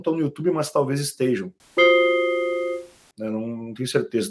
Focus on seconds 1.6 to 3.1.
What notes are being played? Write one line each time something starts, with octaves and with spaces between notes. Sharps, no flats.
F4 F#4 C5 D#6 C7 G7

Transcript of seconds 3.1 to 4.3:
Né? Não, não, tenho certeza.